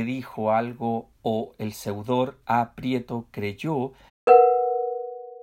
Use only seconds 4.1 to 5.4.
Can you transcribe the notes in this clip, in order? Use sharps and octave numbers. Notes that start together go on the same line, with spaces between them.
A#4 B4 F#5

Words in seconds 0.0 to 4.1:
dijo algo o el seudor aprieto creyó